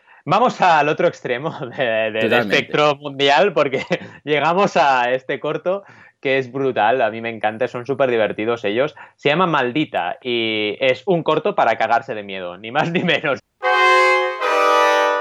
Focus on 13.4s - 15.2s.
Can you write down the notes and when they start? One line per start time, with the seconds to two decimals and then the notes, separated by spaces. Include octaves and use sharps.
13.62 F#4 G#4 C5
14.41 D#4 G4 A4 B4 D5 D#5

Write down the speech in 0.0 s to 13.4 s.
Vamos al otro extremo del espectro mundial porque llegamos a este corto que es brutal, a mí me encanta, son súper divertidos ellos. Se llama Maldita y es un corto para cagarse de miedo, ni más ni menos,